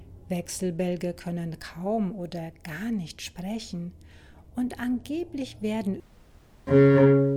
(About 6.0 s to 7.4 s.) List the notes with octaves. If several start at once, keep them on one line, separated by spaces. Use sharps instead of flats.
C#3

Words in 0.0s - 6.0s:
Wechselbälge können kaum oder gar nicht sprechen und angeblich werden